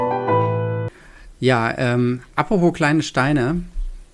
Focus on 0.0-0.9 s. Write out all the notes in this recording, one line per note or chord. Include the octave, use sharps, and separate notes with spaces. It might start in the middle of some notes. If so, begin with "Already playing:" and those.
Already playing: B2 B4 D5 A5 B5
G4 G5
A2 E3 B4 B5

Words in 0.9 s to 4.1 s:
Ja, ähm, apropos kleine Steine,